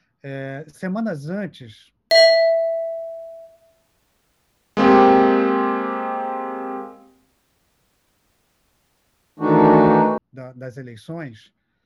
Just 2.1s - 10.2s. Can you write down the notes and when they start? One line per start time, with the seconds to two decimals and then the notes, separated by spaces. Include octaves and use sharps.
2.11 E5
4.77 G#3 A#3 C4 G4
9.40 D#3 E3 A3 D4 D#4 F#4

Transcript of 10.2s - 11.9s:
da, das eleições,